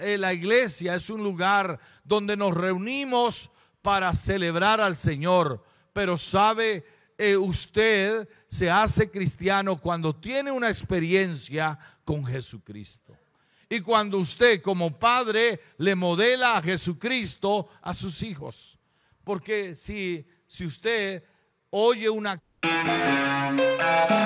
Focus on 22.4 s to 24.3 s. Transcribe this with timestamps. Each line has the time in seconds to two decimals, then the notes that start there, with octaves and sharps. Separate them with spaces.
22.64 E3
22.86 F2 F5
23.06 C#3
23.59 C5
23.80 E5 G#5
24.10 G#3 E5